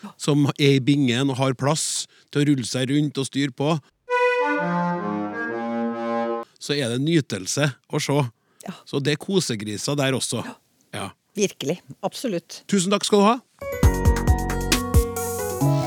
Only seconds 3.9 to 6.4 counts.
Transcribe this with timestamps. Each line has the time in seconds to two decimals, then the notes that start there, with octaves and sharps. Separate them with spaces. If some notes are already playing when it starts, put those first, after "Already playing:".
4.09 B4
4.41 D4
4.58 F3
4.95 G#2
5.31 A#3
5.48 A#2
5.89 A#2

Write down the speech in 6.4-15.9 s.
så er det nytelse å se. Ja. Så det er kosegriser der også. Ja. Virkelig. Absolutt. Tusen takk skal du ha.